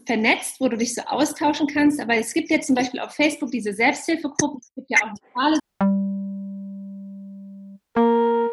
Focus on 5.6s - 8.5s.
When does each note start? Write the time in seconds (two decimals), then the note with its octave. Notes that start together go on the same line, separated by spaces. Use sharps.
5.81 G3
7.97 A#3 A#4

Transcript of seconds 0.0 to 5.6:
vernetzt, wo du dich so austauschen kannst? Aber es gibt jetzt zum Beispiel auf Facebook diese Selbsthilfegruppen, es gibt ja auch normale